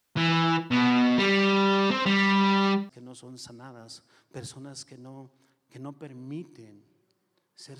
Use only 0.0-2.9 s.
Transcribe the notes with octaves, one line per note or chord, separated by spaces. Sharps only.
E3
B2
G3
C4
G3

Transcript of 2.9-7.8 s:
que no son sanadas, personas que no, que no permiten ser